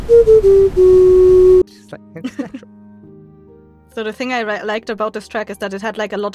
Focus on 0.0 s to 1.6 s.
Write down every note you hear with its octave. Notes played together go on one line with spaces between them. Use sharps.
A#4
A4
G4
F#4